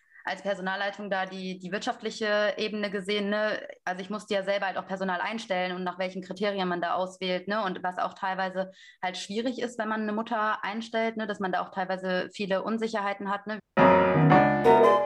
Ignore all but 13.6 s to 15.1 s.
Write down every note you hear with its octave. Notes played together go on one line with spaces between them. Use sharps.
A1 F2 F#3 A#3 C#5 D#5
D#3 B3 C#4
C#2 D4 F4 D#5 F#5
B3 F#4 A#4 E5
G#4 D5 C6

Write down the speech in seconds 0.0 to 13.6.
als Personalleitung da die, die wirtschaftliche Ebene gesehen. Ne? Also ich musste ja selber halt auch Personal einstellen und nach welchen Kriterien man da auswählt. Ne? Und was auch teilweise halt schwierig ist, wenn man eine Mutter einstellt, ne? dass man da auch teilweise viele Unsicherheiten hat, ne?